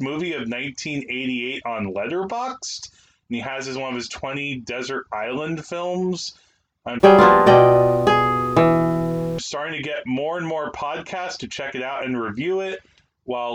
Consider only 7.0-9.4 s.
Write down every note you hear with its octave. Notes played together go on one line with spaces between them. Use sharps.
F#3 G3 G#4 G5
F3 A#3 B3 F4
B2 D5 D#5 G5
G#4
E3